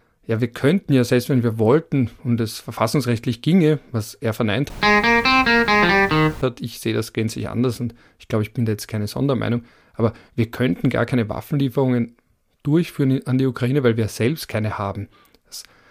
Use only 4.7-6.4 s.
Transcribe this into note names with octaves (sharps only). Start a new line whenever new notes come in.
G#3
A#3
C4
A#3
G#3
F3
G3
D#3